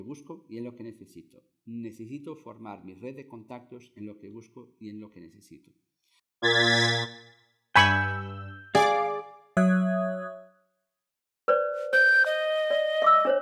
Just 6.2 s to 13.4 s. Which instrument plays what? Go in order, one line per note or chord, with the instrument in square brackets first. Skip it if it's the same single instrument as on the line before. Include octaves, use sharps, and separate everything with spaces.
[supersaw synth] A#2 G#6 A6 B6
[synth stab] G2 E6 [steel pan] G#5 B5 C#6 [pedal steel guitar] G6
[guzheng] G#4 [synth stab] D5 D6 [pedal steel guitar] F5
[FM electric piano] F#3 C#5 E5 D#6 F#6 G#6
[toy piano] B4 C5 D5
[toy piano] C5 [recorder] G6
[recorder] D#5
[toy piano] D5
E5 D6 E6
D4 C5 C#5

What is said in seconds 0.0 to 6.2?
busco y en lo que necesito. Necesito formar mi red de contactos en lo que busco y en lo que necesito.